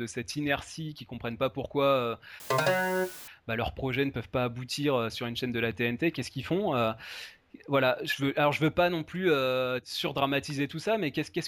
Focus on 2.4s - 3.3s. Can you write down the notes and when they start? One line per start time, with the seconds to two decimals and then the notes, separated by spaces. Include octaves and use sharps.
2.50 C3
2.58 D#3
2.66 F#3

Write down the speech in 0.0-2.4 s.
cette inertie, qui comprennent pas pourquoi